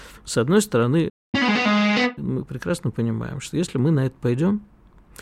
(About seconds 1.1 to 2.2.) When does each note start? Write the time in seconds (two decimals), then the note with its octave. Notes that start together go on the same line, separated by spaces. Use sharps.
1.35 C#4
1.42 B3
1.48 G#3
1.55 B3
1.65 G#3
1.96 B3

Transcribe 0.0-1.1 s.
С одной стороны,